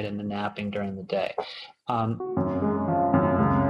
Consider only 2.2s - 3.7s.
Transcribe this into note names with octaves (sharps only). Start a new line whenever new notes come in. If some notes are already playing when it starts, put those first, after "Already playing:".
Already playing: F#4
F#2
G#3
F3
F#2
C#2